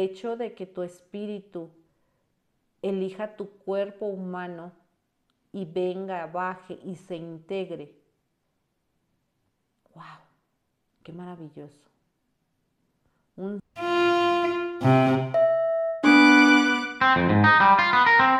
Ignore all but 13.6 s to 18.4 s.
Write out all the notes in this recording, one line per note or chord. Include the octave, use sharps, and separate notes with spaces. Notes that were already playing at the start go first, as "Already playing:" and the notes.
F4
C3
E5
B3 D4 D6 F#6
C4
F2
G#2
D#4
G3
F4
B3
A#4
C4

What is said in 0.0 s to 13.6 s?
hecho de que tu espíritu elija tu cuerpo humano y venga, baje y se integre. ¡Wow! ¡Qué maravilloso! Un